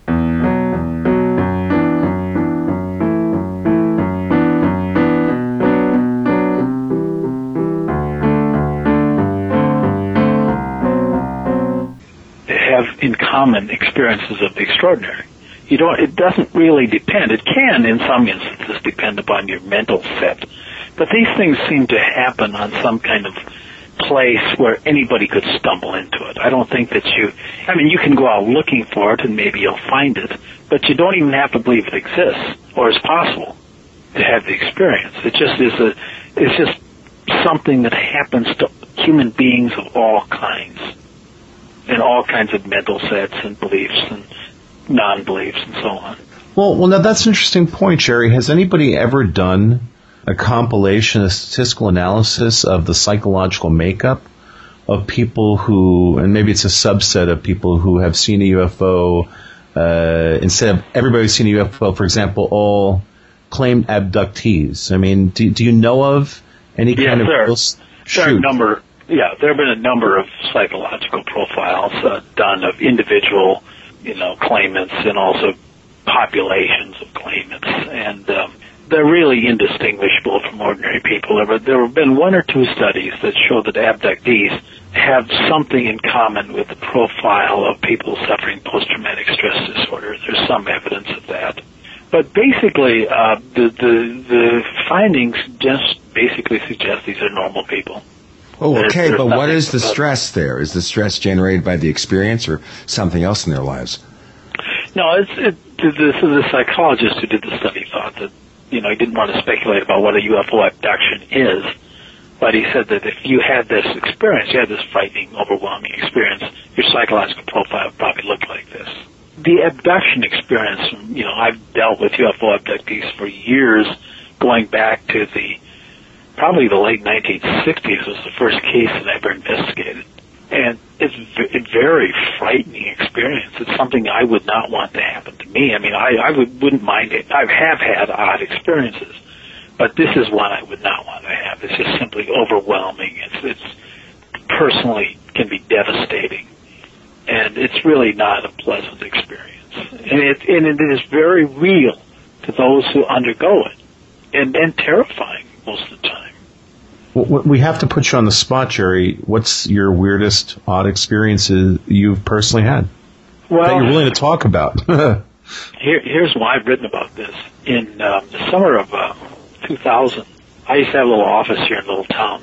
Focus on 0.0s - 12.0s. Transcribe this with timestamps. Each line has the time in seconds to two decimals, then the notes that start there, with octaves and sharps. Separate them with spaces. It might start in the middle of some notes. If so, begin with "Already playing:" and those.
0.08 E2
0.40 B2 F#3
0.72 E2
1.05 B2 F#3
1.38 F#2
1.70 E3 B3 D4
2.03 F#2
2.35 E3 B3 D4
2.68 F#2
3.00 E3 A3 E4
3.33 F#2
3.65 E3 A3 E4
3.98 F#2
4.30 E3 B3 D4
4.62 F#2
4.95 E3 B3 D4
5.28 B2
5.60 F#3 B3 D4
5.93 B2
6.26 F#3 B3 D4
6.58 C3
6.90 E3 G3
7.23 C3
7.55 E3 G3
7.88 D2
8.21 D3 A3 D4
8.53 D2
8.85 D3 A3 D4
9.18 G2
9.50 D3 A3 C4
9.83 G2
10.15 D3 A3 C4
10.48 C2
10.81 B2 F#3 C4
11.13 C2
11.45 B2 F#3 C4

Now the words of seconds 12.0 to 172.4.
have in common experiences of the extraordinary. You don't. It doesn't really depend. It can, in some instances, depend upon your mental set. But these things seem to happen on some kind of place where anybody could stumble into it. I don't think that you, I mean, you can go out looking for it and maybe you'll find it, but you don't even have to believe it exists or is possible to have the experience. It just is a, it's just something that happens to human beings of all kinds, in all kinds of mental sets and beliefs and non-beliefs and so on. Well, well, now that's an interesting point, Jerry. Has anybody ever done a compilation, a statistical analysis of the psychological makeup of people who, and maybe it's a subset of people who have seen a UFO, uh, instead of everybody who's seen a UFO, for example, all claimed abductees. I mean, do, do you know of any yes, kind of there, real, there are a number. Yeah, there have been a number of psychological profiles uh, done of individual, you know, claimants and also populations of claimants, and um, they're really indistinguishable from ordinary people. There, have been one or two studies that show that abductees have something in common with the profile of people suffering post-traumatic stress disorder. There's some evidence of that. But basically, uh, the, the, the findings just basically suggest these are normal people. Oh, okay, there's but what is the stress there? Is the stress generated by the experience or something else in their lives? No, it's it, the, so the psychologist who did the study thought that you know he didn't want to speculate about what a UFO abduction is, but he said that if you had this experience, you had this frightening, overwhelming experience, your psychological profile would probably look like this. The abduction experience, you know, I've dealt with UFO abductees for years, going back to the probably the late 1960s was the first case that I ever investigated. And it's a very frightening experience. It's something I would not want to happen to me. I mean, I, I would, wouldn't mind it. I have had odd experiences, but this is one I would not want to have. It's just simply overwhelming. It's, it's personally can be devastating. And it's really not a pleasant experience. And it, and it is very real to those who undergo it and, and terrifying most of the time. We have to put you on the spot, Jerry. What's your weirdest, odd experiences you've personally had that you're willing to talk about? Here, here's why I've written about this. In um, the summer of uh, 2000, I used to have a little office here in a little town